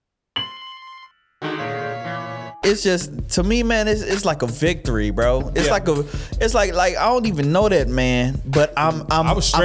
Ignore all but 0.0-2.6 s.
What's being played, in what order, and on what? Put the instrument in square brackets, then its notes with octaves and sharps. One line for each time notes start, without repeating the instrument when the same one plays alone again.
[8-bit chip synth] C6 [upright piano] F#7
[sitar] D3 D#3 G#3 [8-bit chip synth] D#4 F#4
[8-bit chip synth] A#2 C#5 B6 [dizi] F5
[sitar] E3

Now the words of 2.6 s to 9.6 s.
It's just to me, man. It's, it's like a victory, bro. It's Yeah. like a. It's like like I don't even know that man, but I'm I'm I was I'm